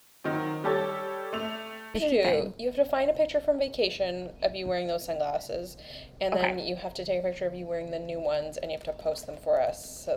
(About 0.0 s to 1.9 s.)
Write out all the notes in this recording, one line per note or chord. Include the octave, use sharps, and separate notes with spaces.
D#3 F#3 C4
G3 G4 A4 C#5 A6
A3 F7